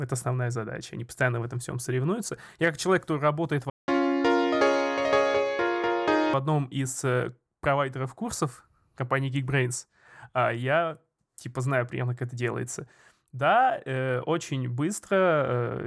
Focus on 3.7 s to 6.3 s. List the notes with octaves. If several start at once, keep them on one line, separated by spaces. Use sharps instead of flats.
C#4 F4
F4 A#4
D#5
G#4 C#5
C#5
D#5
G#4 C#5
G#4 C#5
F4 A#4
F4 A#4
D#4 G#4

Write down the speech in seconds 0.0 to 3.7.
это основная задача. Они постоянно в этом всем соревнуются. Я как человек, который работает в